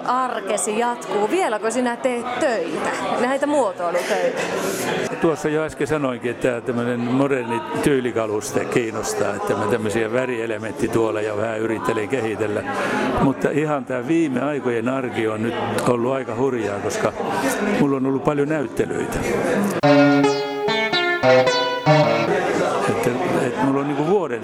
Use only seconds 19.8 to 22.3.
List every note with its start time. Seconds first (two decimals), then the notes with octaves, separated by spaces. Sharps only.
19.83 C#3
20.24 G#4
20.68 A3
20.93 F4
21.23 B2
21.47 B4
21.86 D3
22.03 A2